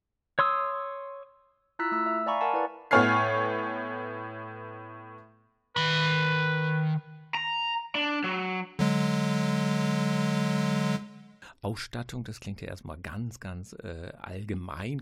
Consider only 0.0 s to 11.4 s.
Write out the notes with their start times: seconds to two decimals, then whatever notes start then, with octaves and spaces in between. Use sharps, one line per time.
0.39 C#5 C6 D#6 E6
1.79 E4 F4 A#5 E6 F#6 B6
1.92 A3 E6
2.06 E5
2.26 D5 F5 G#5 A#5 B5 C#6
2.41 A#4 F#5 G#5 A5
2.53 E4 B4 D5
2.91 A2 B3 C#5 G#5 F6 C7
5.77 D#3 B4 B5
7.35 A#5
7.95 D4
8.24 F#3
8.79 D3 F#3 G#3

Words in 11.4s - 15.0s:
Ausstattung, das klingt ja erstmal ganz, ganz äh, allgemein.